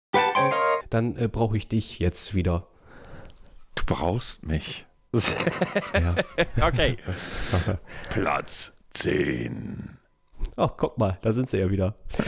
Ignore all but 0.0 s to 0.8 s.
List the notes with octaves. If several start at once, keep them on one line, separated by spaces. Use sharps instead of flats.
G4 B4 F#5 G5 A5
C#3 C5 C#5 G5 C6
A#4 C#5 D#5 F5 C6